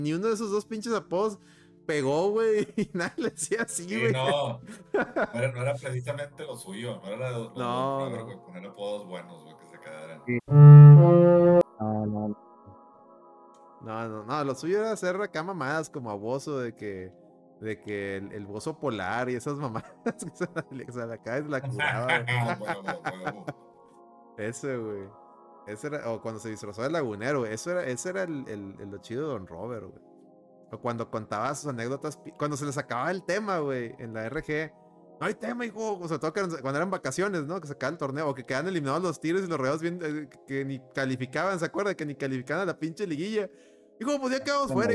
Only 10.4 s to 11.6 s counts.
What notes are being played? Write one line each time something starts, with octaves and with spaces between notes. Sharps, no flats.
D3
F3